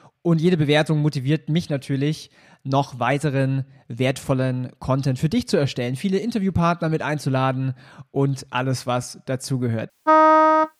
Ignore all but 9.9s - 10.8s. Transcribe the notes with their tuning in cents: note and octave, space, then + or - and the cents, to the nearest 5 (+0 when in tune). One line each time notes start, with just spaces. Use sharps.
D#4 +10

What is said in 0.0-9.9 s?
Und jede Bewertung motiviert mich natürlich, noch weiteren wertvollen Content für dich zu erstellen, viele Interviewpartner mit einzuladen und alles, was dazugehört.